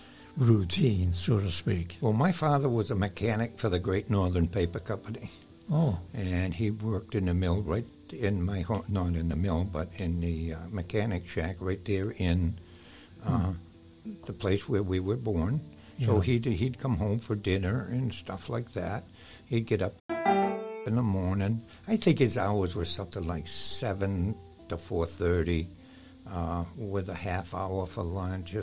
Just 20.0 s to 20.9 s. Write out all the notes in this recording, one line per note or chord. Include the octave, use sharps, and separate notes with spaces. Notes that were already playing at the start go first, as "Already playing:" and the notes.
E4
G3 G4
A3 A4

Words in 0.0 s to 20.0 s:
routine, so to speak? Well, my father was a mechanic for the Great Northern Paper Company, Oh, and he worked in the mill right in my home, not in the mill, but in the uh, mechanic shack right there in uh, the place where we were born. So Yeah. he'd he'd come home for dinner and stuff like that. He'd get up